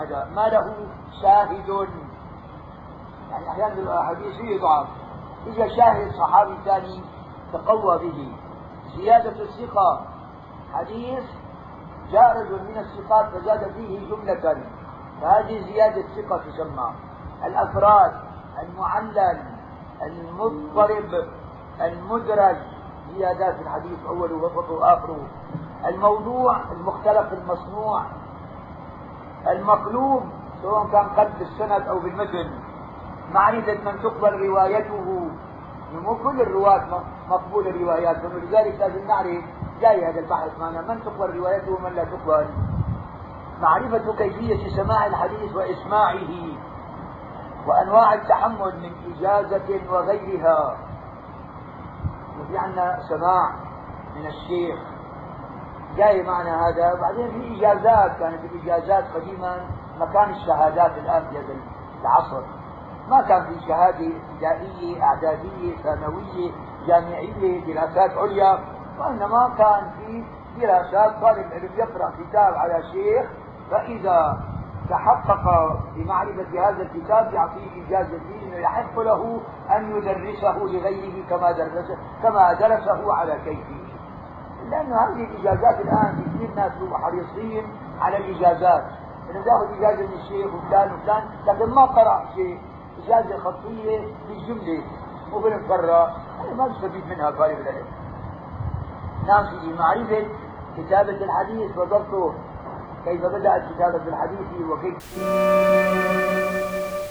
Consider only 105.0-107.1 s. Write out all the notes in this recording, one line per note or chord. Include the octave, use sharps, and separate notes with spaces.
F#3 D5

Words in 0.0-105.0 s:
هذا. ما له شاهد. يعني أحيانا الحديث فيه ضعف. إذا شاهد صحابي ثاني تقوى به. زيادة الثقة. حديث جاء رجل من الثقات فزاد فيه جملة. فهذه زيادة ثقة تسمى. الأفراد المعلل المضطرب المدرج. زيادات الحديث أوله وسطه وآخره. الموضوع المختلف المصنوع. المقلوب سواء كان قد بالسند أو بالمتن. معرفة من تقبل روايته. مو كل الرواة مقبول رواياتهم ولذلك لازم نعرف جاي هذا البحث معنا من تقبل روايته ومن لا تقبل. معرفة كيفية سماع الحديث وإسماعه وأنواع التحمل من إجازة وغيرها. في عندنا سماع من الشيخ. جاي معنا هذا. بعدين في إجازات كانت الإجازات قديما مكان الشهادات الآن في هذا العصر. ما كان في شهادة إبتدائية إعدادية ثانوية جامعية دراسات عليا وإنما كان في دراسات طالب علم يقرأ كتاب على شيخ فإذا تحقق بمعرفة هذا الكتاب يعطيه إجازة فيه يحق له أن يدرسه لغيره كما درسه كما درسه على كيفه. لأن هذه الإجازات الآن كثير ناس حريصين على الإجازات. انه ياخذ إجازة من الشيخ وفلان وفلان لكن ما قرأ شيء اجازه خطيه بالجملة مو بالمفرة ما تستفيد منها طالب العلم سيدي معرفة كتابة الحديث وضبطه كيف بدأت كتابة الحديث وكيف